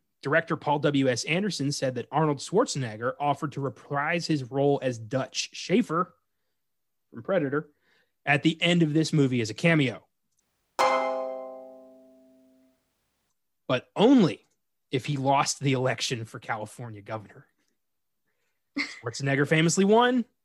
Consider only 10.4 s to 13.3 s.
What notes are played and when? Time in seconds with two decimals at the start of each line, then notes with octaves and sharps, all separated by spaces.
10.79 C3 G#3 C4 C6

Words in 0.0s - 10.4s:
Director Paul W.S. Anderson said that Arnold Schwarzenegger offered to reprise his role as Dutch Schaefer from Predator at the end of this movie as a cameo,